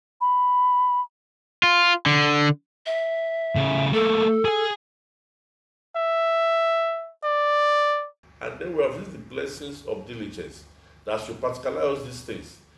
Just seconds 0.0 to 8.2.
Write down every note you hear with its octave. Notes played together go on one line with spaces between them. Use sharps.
B5
F4
D3
E5
A2 C#3
A3 A#3 A4
G#4 G#5
E5
D5